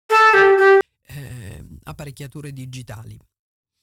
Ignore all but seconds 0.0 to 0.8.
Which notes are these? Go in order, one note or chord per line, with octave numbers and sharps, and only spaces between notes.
A4
G4
G4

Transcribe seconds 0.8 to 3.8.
eh, apparecchiature digitali.